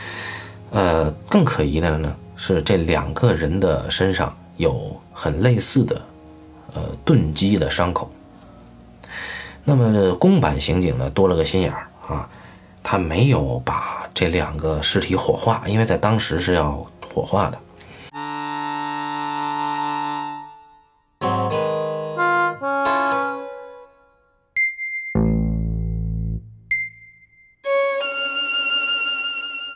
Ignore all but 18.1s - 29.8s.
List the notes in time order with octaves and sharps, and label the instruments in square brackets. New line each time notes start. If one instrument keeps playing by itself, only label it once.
[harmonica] D3 A5 A#5
[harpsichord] G#2 F#3 C4
D#3 G#3 B4
[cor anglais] F4
C#4
[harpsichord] E4 F4 A4
B4
[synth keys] C7
A1
C7
[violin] C#5
F6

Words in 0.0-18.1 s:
呃，更可疑的呢是这两个人的身上有很类似的呃钝击的伤口。那么公版刑警呢多了个心眼儿啊，他没有把。这两个尸体火化，因为在当时是要火化的，